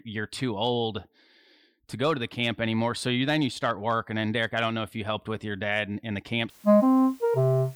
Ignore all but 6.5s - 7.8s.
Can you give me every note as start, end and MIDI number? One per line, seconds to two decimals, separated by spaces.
6.67 6.79 56
6.82 7.07 60
7.22 7.34 70
7.36 7.66 48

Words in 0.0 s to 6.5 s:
you're, too old to go to the camp anymore. So you then you start working. And Derek, I don't know if you helped with your dad in, in the camp